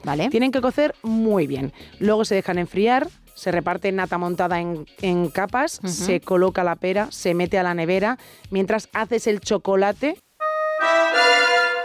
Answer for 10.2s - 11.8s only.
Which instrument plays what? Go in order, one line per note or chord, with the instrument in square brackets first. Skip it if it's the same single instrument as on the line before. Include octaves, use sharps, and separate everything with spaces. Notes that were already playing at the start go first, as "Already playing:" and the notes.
[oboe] D#5
[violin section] E4 E5 [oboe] G4
[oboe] D4 [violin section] B4 F5 F6
[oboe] F4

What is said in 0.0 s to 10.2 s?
Vale. Tienen que cocer muy bien. Luego se dejan enfriar, se reparte nata montada en, en capas, se coloca la pera, se mete a la nevera, mientras haces el chocolate.